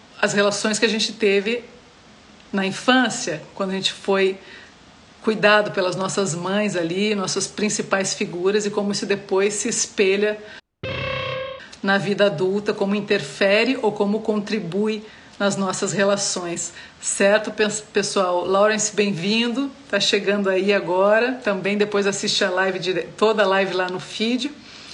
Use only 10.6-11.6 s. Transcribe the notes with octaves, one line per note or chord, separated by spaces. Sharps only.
C5 C#5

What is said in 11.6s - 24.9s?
na vida adulta, como interfere ou como contribui nas nossas relações. Certo, pessoal? Lawrence, bem-vindo. Tá chegando aí agora. Também depois assiste a live, toda a live lá no feed.